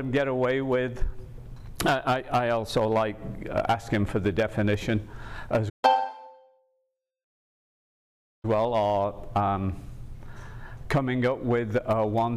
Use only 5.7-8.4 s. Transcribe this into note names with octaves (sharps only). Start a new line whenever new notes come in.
C5 G5 A5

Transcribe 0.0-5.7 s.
them get away with. I, I also like uh, asking for the definition as